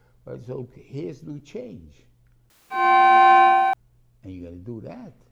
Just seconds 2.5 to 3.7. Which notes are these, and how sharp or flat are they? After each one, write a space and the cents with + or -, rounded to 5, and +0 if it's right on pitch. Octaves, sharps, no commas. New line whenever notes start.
F4 +5 G5 -35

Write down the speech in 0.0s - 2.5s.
right, so hairs do change,